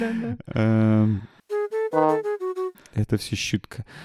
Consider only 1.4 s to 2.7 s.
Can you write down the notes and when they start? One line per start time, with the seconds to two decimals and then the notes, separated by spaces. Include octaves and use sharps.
1.50 G#4
1.71 A4
1.92 D#3 B4
2.09 A4
2.24 G#4
2.40 F#4
2.56 F#4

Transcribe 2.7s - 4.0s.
Это все шутка.